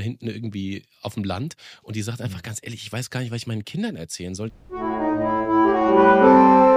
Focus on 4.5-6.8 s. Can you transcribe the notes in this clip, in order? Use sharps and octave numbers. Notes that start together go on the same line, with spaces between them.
A2 F#4
E4
F#4
D#4
A2
D#4
E4
A2 E4
G4
F#4
G3
B4
C4 A4